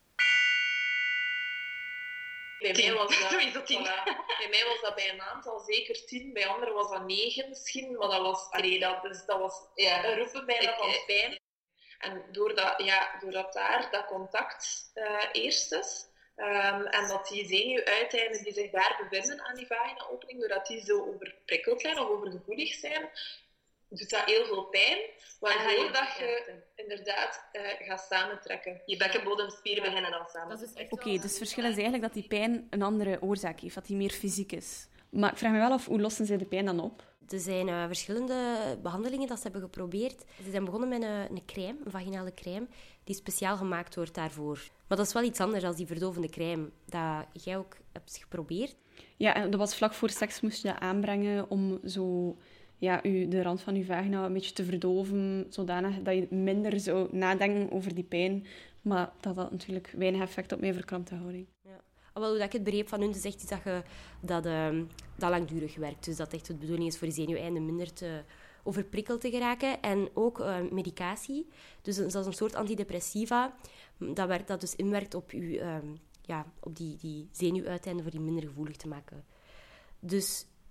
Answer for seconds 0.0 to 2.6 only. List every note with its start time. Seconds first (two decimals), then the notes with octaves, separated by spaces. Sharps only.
0.19 F#6 B6 C#7 D7 F7